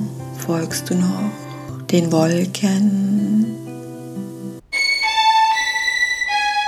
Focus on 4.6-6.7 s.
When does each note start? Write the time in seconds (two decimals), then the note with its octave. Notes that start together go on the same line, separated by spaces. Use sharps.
4.73 C#7
5.06 A5
5.54 B6
6.31 G#5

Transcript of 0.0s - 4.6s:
folgst du noch den Wolken,